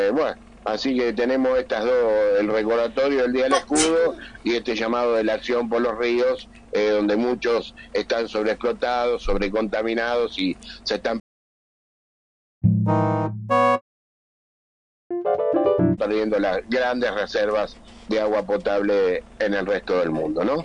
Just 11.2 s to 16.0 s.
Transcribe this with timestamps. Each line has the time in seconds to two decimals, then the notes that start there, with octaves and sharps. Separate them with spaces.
12.64 A2 F3 G#3
12.87 D#3 E3 D#4
13.50 B3 C#5
15.11 F4
15.25 G#4 C5 D5 F5 F#5
15.38 A4 B4 D5 E5
15.54 D4 E4 F4 C5 D5 G5
15.66 G4 G#4 B4 D5
15.78 F#2 B2 F3 F#3 D4 E4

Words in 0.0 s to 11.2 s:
bueno, así que tenemos estas dos, el recordatorio del Día del Escudo y este llamado de la acción por los ríos eh, donde muchos están sobreexplotados, sobrecontaminados y se están